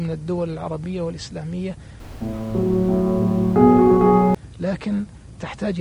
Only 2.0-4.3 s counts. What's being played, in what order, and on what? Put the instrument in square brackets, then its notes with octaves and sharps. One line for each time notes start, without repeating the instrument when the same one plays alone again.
[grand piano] A2
F#3
A2
F#3
B2 G#4
F#4
F#3
G#4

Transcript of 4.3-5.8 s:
لكن تحتاج